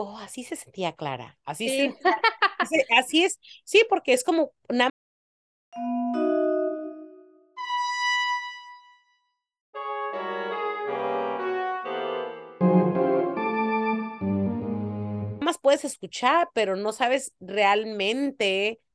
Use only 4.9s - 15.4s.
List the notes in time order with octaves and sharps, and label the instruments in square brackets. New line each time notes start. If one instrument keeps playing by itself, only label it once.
[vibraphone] B3 F5
D#4 F#4 D#5 E5
[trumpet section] B5
[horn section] G#4 C#5
G3 G#3 E4 F#4 A#4 C#5
G#4
C3 G3 A#3 B3 C#4 G4
F#4
E3 A#3 B3 G4 A4 C5
[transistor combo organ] D#3 F3 F#3 G#4 C5
C#4 E4 F4 G4 C5
A3 A5 D6
G2 D4
A#3
G#2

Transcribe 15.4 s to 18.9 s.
más puedes escuchar, pero no sabes realmente